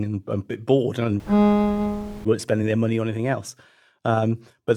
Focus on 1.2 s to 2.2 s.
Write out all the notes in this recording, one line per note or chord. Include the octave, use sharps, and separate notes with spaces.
G#3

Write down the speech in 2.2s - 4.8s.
weren't spending their money on anything else. Um, but